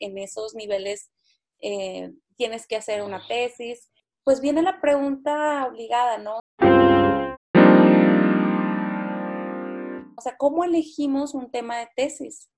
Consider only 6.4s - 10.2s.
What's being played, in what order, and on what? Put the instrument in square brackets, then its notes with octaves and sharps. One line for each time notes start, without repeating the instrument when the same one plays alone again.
[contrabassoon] C#2 [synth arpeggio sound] G2 G4 [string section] C4 [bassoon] F4
[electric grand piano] F3 G3 A#3 C4 D4 D#4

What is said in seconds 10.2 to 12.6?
O sea, ¿cómo elegimos un tema de tesis?